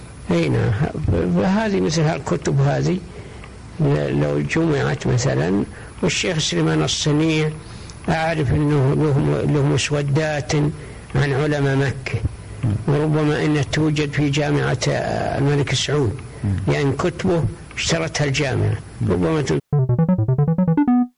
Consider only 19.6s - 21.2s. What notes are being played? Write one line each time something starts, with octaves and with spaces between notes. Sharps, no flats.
D3
C3
B2
E3
F#3
A2
C3
D3
E3
F#3
E3
D4
B3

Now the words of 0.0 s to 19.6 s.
هنا فهذه مثل هالكتب هذه لو جمعت مثلا والشيخ سليمان الصنيع أعرف أنه له, له مسودات عن علماء مكة. وربما أنها توجد في جامعة الملك سعود. لأن كتبه اشترتها الجامعة. ربما